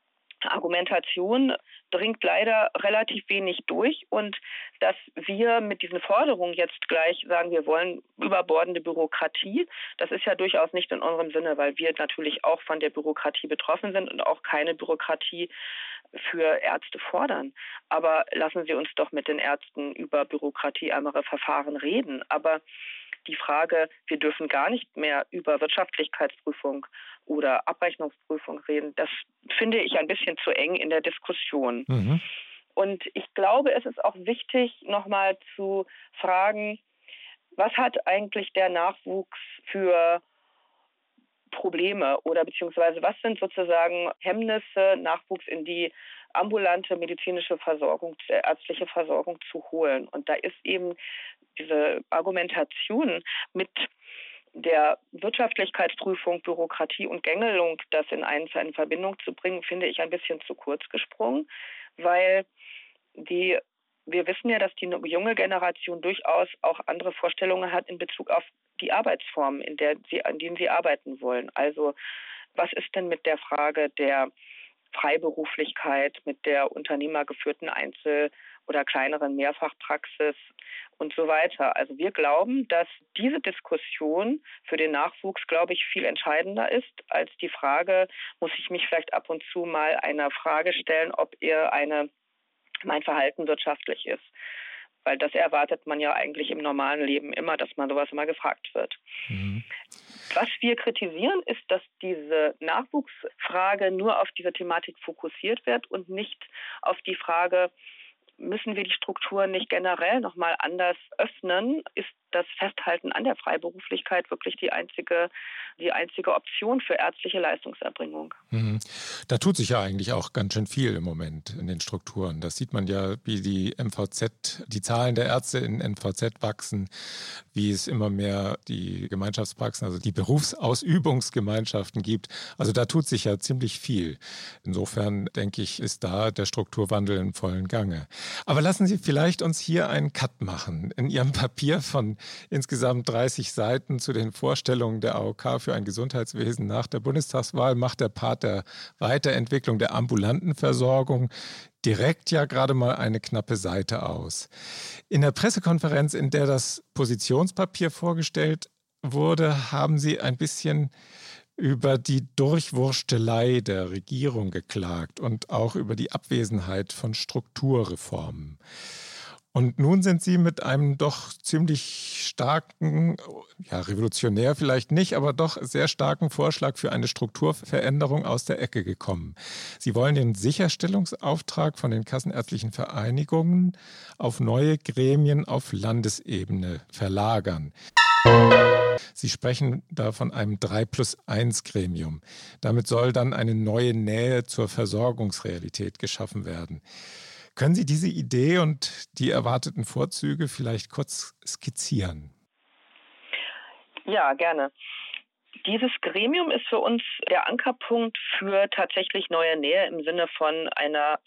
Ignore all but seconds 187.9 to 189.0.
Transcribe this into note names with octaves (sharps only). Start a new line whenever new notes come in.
A#5 E6 A6
A#2 C5 B5
B4 D#5